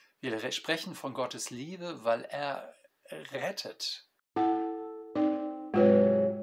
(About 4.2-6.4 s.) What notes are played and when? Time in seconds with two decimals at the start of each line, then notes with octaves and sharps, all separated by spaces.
4.36 E4 A4 F#5
5.15 C4 D#4 D5
5.74 G#2 C3 F#3 G#3 F4 B4